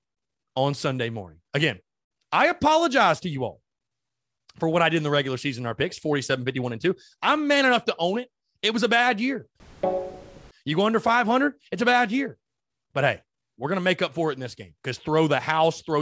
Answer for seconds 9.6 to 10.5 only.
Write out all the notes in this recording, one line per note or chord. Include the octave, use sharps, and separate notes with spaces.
G#2 F#3